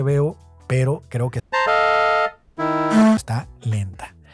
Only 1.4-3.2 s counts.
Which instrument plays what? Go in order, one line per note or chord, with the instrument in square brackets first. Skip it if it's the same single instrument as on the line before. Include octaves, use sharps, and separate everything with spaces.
[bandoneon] C5 A5 A#5
A4 D#5 F5
D#3 E4
[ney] A3